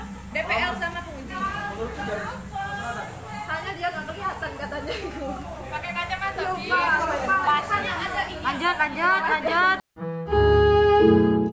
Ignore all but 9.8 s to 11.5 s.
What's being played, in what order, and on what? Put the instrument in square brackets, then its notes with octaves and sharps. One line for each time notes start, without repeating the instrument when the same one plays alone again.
[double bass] E3
[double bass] D2 G#2 [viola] G#4
[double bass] F2
[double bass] F#2 B2 [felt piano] A3 E4 A4